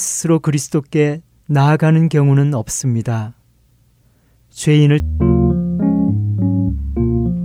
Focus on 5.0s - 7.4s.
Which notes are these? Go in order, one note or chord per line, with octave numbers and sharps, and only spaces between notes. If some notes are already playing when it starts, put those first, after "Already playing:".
Already playing: D#2
C#3 F#3 A#3 F4
F3
G#3 C#4
G#2
F#3 C#4
C#2
B2 A#3 F4
F3